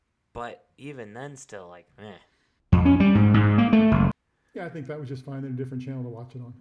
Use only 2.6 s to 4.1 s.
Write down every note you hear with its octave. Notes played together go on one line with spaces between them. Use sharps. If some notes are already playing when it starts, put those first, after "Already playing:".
F2
C#4
G3
G#2
G#2
A#3
A3
F#1